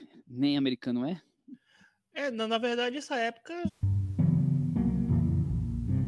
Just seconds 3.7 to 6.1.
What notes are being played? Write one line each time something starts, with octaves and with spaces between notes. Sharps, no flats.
G2
C#3 E3 F#3 B3
C2 F#3 A#3
F2 A#2 C#3 E3
A#1
G2 C3